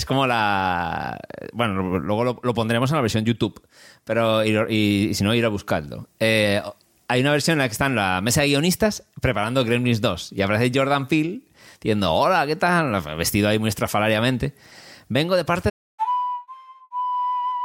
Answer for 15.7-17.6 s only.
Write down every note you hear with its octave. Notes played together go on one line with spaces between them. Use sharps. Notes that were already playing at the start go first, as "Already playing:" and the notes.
A5
B5
C6
B5